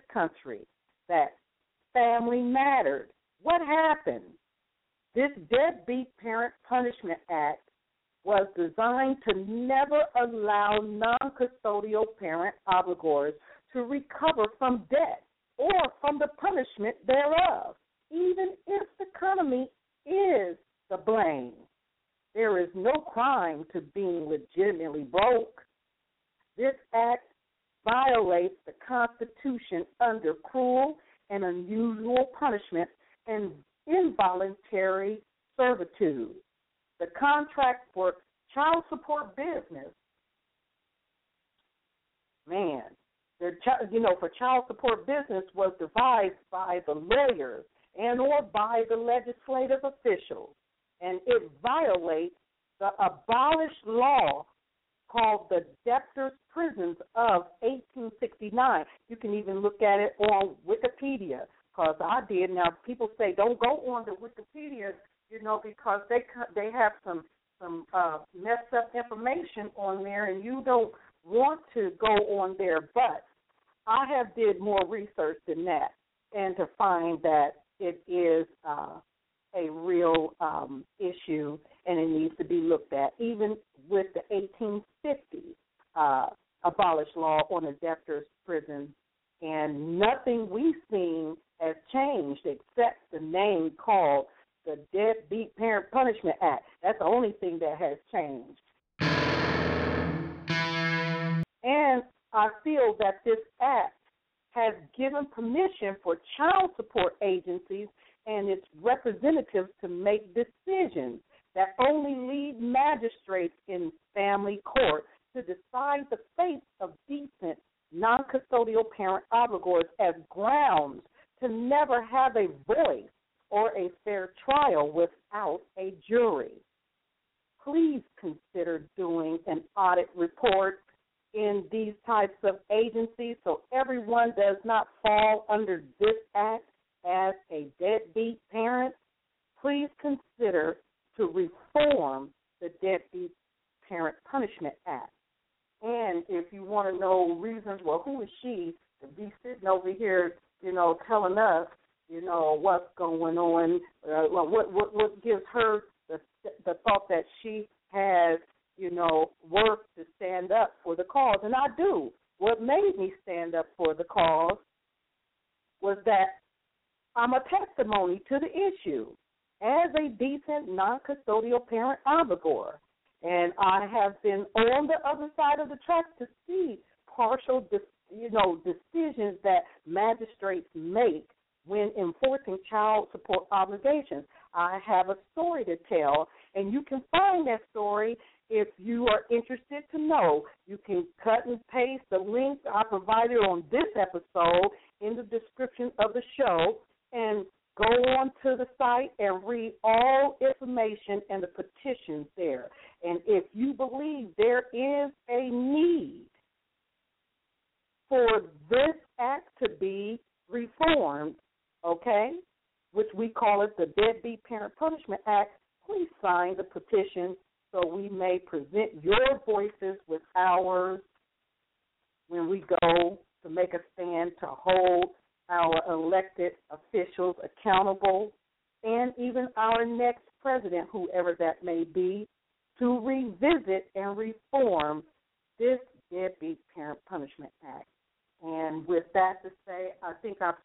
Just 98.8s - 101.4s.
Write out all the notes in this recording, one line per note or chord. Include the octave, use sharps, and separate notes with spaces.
E2 D3 E3
E3